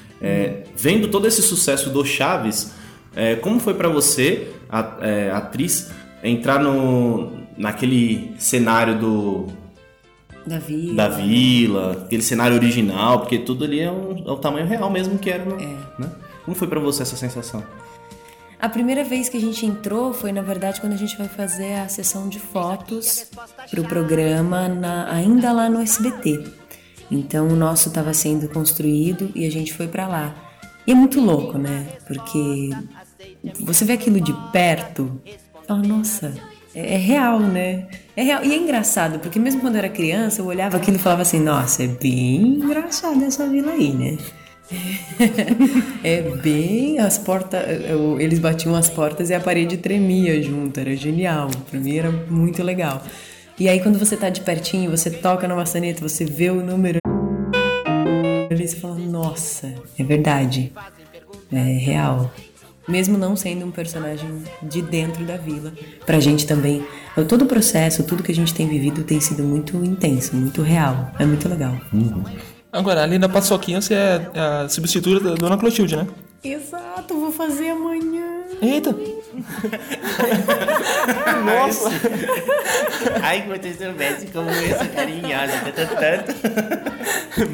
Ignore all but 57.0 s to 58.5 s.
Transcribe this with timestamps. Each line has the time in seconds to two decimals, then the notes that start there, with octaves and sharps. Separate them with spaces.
57.05 C#2 G3
57.53 B4
57.85 D#3 D#4 F5 D#7
58.05 E3 C5
58.23 C#5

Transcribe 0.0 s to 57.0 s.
é, vendo todo esse sucesso do Chaves, é, como foi pra você, a, é, atriz, entrar no naquele cenário do Da vida. da vila, aquele cenário original, porque tudo ali é, um- é o tamanho real mesmo que era, né? Como foi pra você essa sensação? A primeira vez que a gente entrou foi, na verdade, quando a gente vai fazer a sessão de fotos pro programa na- ainda lá no SBT. Então o nosso estava sendo construído e a gente foi para lá. E é muito louco, né? Porque você vê aquilo de perto, fala, nossa, é, é real, né? É real. E é engraçado, porque mesmo quando eu era criança, eu olhava aquilo e falava assim, nossa, é bem engraçado essa vila aí, né? é bem as portas. Eles batiam as portas e a parede tremia junto, era genial. Pra mim era muito legal. E aí, quando você tá de pertinho, você toca na maçaneta, você vê o número